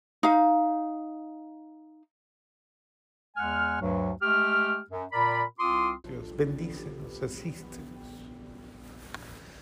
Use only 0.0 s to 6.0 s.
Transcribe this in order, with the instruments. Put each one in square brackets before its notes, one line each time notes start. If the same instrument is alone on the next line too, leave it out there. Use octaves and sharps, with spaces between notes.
[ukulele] D#4 F5
[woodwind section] E2 G#3 F#5 G#5 F6
D2 G2 F#3
G#3 A3 G4 F6
F#2
A#2 A#4 D5 B5
C2 C4 F4 C6 D6 D#6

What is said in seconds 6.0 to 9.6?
Dios, bendícenos, asístenos.